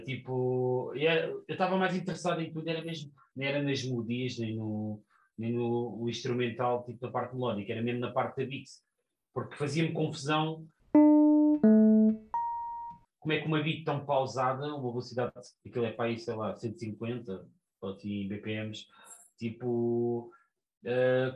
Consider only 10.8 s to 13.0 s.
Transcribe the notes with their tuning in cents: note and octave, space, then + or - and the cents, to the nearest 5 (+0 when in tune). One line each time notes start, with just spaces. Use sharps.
D4 +40
A3 -20
A#5 +10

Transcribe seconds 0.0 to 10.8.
tipo, é- eu estava mais interessado em tudo, era mesmo, nem era nas melodias, nem no, nem no o instrumental, tipo da parte melódica, era mesmo na parte da beat. Porque fazia-me confusão